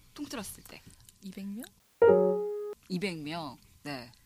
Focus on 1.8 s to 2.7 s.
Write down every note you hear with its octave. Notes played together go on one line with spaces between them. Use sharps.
A#4
F#3 G#4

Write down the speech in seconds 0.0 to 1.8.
통틀었을 때 200명?